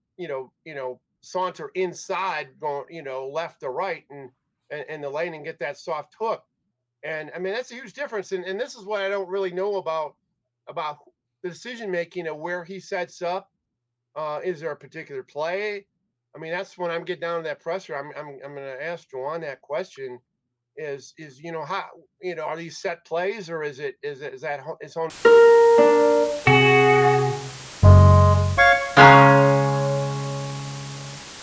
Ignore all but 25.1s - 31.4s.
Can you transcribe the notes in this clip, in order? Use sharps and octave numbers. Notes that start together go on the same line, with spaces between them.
A#4
D4
C3 F#4 G#4 G#5
F#1 G#3
C#5 F5 C#6
C#3 G#3 C#4 A#5